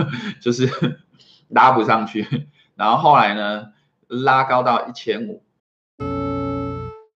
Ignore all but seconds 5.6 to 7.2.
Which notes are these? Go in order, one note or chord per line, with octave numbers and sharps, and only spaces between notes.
B1 F2 B2 C#4 A4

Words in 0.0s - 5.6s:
就是拉不上去，然后后来呢。拉高到一千五，